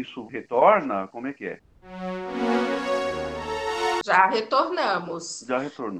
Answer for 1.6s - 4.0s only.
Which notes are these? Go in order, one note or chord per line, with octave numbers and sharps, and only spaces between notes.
F#3
A#3 B3 C#4 F#4
C#5
D#2
A4 A#5
F4 A4 F#5 A#5 C#6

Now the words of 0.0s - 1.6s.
Isso retorna? Como é que é?